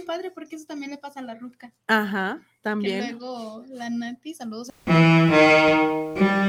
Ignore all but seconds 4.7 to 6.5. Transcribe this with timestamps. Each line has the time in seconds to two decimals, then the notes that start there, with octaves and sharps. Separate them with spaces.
4.88 E3
5.31 D#3
6.17 G3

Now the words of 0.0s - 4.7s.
padre porque eso también le pasa a la Ruca. ajá, Que también. luego la Nati, saludos